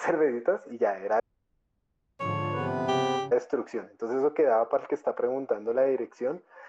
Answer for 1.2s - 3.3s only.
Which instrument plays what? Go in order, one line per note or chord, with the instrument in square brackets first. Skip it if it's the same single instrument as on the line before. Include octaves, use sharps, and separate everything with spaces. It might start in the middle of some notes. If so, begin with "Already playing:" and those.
[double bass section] G#2 D3 F3 [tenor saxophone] C#5
[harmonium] C3 B3 B4
[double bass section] C#3 [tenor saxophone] G4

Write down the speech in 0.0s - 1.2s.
cervecitas y ya era